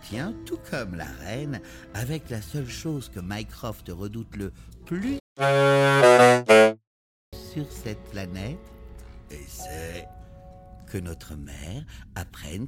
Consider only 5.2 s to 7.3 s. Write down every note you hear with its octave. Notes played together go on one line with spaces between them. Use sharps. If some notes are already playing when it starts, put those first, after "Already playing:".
C#3
B2
B2
A2